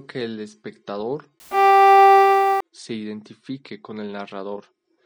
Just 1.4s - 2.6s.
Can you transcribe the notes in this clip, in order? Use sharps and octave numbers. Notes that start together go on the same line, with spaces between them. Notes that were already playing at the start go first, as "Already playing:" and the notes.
G4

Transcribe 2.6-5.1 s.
se identifique con el narrador.